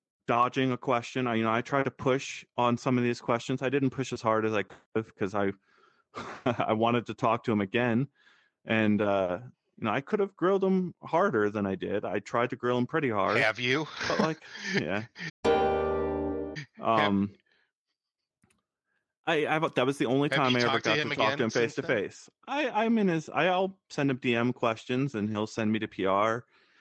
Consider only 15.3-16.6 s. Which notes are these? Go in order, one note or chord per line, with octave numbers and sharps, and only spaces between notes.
D#2 D4 G4 A#4 B4 G5